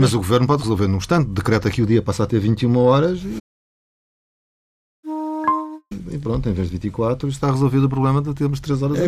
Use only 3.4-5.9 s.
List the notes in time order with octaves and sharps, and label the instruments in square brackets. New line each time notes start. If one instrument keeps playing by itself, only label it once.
[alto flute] D#4
[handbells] C6 G#6